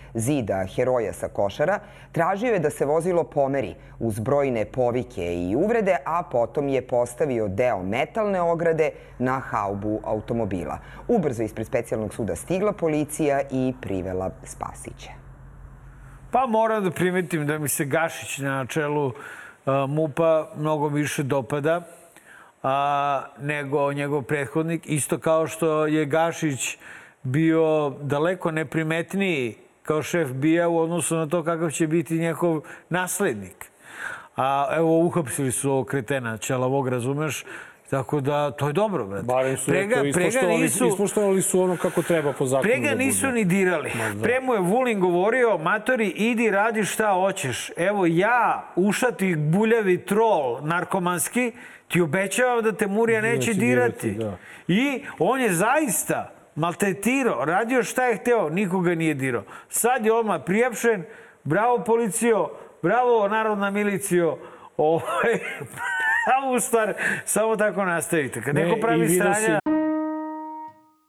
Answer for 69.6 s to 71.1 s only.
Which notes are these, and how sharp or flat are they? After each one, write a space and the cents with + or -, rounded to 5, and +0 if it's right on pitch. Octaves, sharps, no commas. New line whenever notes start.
D#4 +0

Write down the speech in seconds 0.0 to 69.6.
zida heroja sa košara, tražio je da se vozilo pomeri uz brojne povike i uvrede, a potom je postavio deo metalne ograde na haubu automobila. Ubrzo ispred specijalnog suda stigla policija i privela Spasića. Pa moram da primetim da mi se Gašić na čelu uh, MUPA mnogo više dopada a, nego njegov prethodnik. Isto kao što je Gašić bio daleko neprimetniji kao šef bija u odnosu na to kakav će biti njegov naslednik. A evo, uhapsili su ovog kretena Čelavog, razumeš? Tako da, to je dobro, brate. Barem su prega, to ispoštovali, nisu, ispoštovali su ono kako treba po zakonu. Prega da nisu ni dirali. Pre mu je Vulin govorio, matori, idi radi šta hoćeš. Evo ja, ušati buljavi trol narkomanski, ti obećavam da te Murija neće, neće dirati. dirati da. I on je zaista maltretirao, radio šta je hteo, nikoga nije dirao. Sad je odmah prijapšen, bravo policijo, bravo narodna milicijo, ovaj, pravu stvar, samo tako nastavite. Kad neko pravi ne, i stranja...